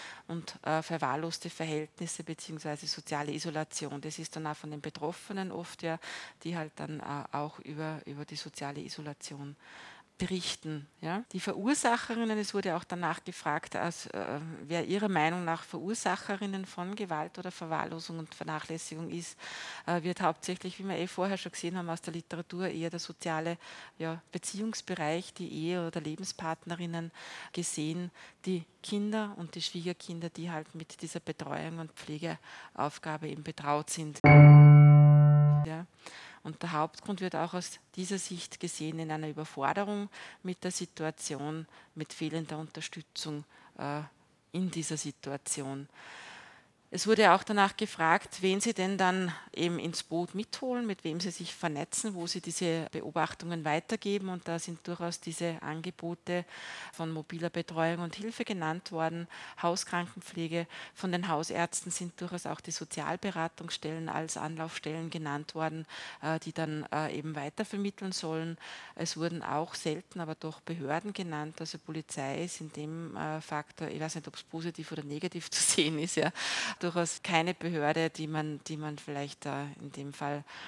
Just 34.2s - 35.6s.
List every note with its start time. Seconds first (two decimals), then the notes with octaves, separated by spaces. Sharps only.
34.24 D3 C#7